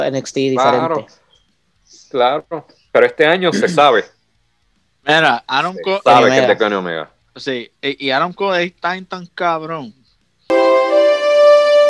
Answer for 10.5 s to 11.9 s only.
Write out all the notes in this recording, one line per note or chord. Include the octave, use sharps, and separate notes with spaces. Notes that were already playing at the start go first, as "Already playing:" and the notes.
Already playing: E4 G4 C5
D5